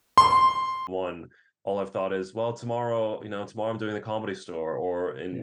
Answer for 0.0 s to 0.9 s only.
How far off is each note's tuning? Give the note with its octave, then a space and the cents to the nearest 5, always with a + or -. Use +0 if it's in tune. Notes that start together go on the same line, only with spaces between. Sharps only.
C6 +0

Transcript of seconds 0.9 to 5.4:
won all I've thought is, well, tomorrow, you know, tomorrow I'm doing the comedy store, or in yeah.